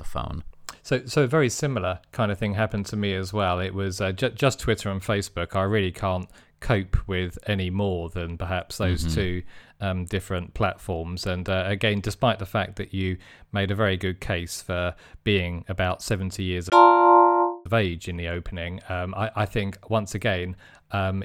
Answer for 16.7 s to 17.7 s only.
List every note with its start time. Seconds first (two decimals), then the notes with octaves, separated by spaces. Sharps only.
16.72 F4 D5 F5 A5 A#5 C6